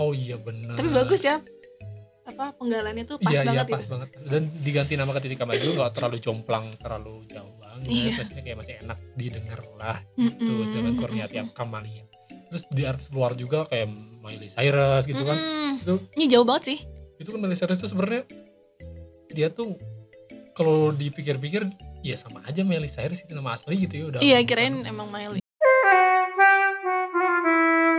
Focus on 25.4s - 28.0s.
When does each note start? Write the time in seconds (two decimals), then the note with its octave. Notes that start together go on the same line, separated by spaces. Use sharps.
25.61 D#5
25.65 C5
25.83 G4
25.92 F#4
26.37 G4
26.83 F#4
27.13 F4
27.20 F#4
27.28 F4
27.43 E4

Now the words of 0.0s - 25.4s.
oh iya benar Tapi bagus ya. Apa penggalannya tuh pas iya banget iya pas itu. banget dan diganti nama ke Titi Kamal juga nggak terlalu jomplang terlalu jauh banget Iya. terusnya kayak masih enak didengar lah gitu dengan mm-mm. Kurniati Kamalia terus di artis luar juga kayak Miley Cyrus gitu kan Mm-mm. Itu- Ini jauh banget sih. itu kan Miley Cyrus tuh sebenarnya dia tuh kalau dipikir-pikir ya sama aja Miley Cyrus itu nama asli gitu ya udah Iya, kirain emang Miley.